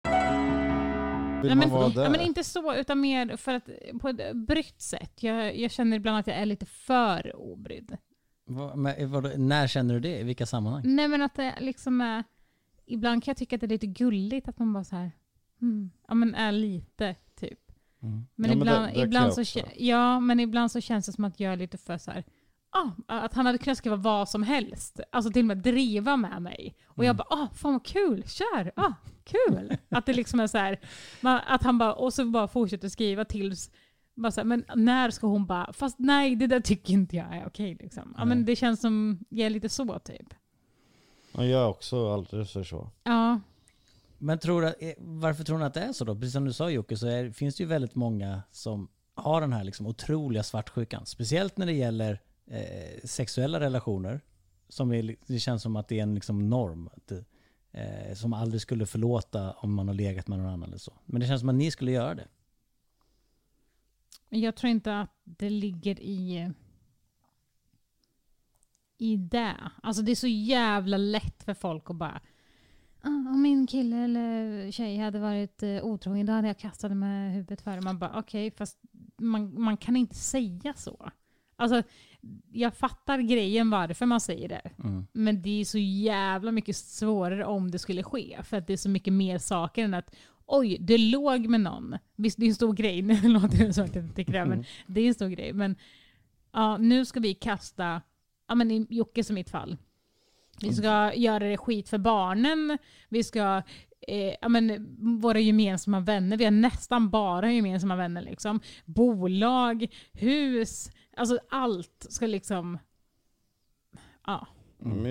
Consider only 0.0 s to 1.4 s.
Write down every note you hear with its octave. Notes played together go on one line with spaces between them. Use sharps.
C#2 E5
F#5
E5
C#3
C#2
C#2
C#3
C#2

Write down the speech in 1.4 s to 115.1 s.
vill nej, man men, vara ja, där? men inte så, utan mer för att på ett brytt sätt. Jag, jag känner ibland att jag är lite för obrydd. Vad- men vadå, när känner du det? I vilka sammanhang? Nej men att det liksom är, ibland kan jag tycka att det är lite gulligt att man bara så här, mm, ja men är lite typ. Mm. Men, Ja, men ibland, det- det kan ibland jag så, ja, men ibland så känns det som att jag är lite för så här, ah, att han hade kunnat skriva vad som helst. Alltså till och med driva med mig. Och jag bara, ah, fan vad kul, kör, ah, kul. att det liksom är så här, man, att han bara, och så bara fortsätter skriva tills, bara så här, men när ska hon bara, fast nej det där tycker inte jag är okej liksom. Ja men det känns som, jag är lite så typ. Ja, jag är också alldeles för så. Ja, Men tror du, att- eh, varför tror ni att det är så då? Precis som du sa Jocke, så är, finns det ju väldigt många som har den här liksom otroliga svartsjukan. Speciellt när det gäller eh, sexuella relationer. Som är, li- det känns som att det är en liksom norm. Att, eh, som aldrig skulle förlåta om man har legat med någon annan eller så. Men det känns som att ni skulle göra det. Jag tror inte att det ligger i i det. Alltså det är så jävla lätt för folk att bara "Ah, om min kille eller tjej hade varit eh, otrogen då hade jag kastat det med huvudet för Man bara okej, fast man, man kan inte säga så. Alltså, jag fattar grejen varför man säger det. Mm. Men det är så jävla mycket svårare om det skulle ske. För att det är så mycket mer saker än att oj, det låg med någon. Visst, det är en stor grej. Nu låter det som att jag inte tycker det, men det är en stor grej. Men ja, nu ska vi kasta, ja men i Jockes och mitt fall. Vi ska göra det skit för barnen. Vi ska, eh, ja men våra gemensamma vänner. Vi har nästan bara gemensamma vänner liksom. Bolag, hus, alltså allt ska liksom, ja. Men